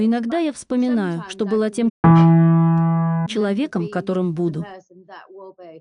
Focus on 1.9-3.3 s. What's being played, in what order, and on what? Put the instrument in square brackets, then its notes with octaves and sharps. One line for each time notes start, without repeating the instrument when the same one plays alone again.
[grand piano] E3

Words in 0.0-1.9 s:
иногда я вспоминаю, что была тем